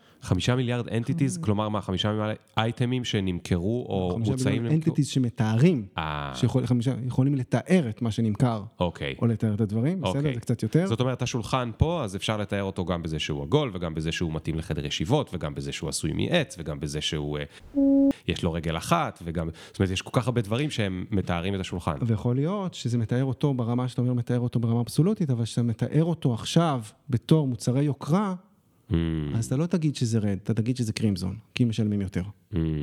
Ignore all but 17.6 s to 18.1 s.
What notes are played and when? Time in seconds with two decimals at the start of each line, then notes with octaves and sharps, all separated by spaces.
17.76 C#4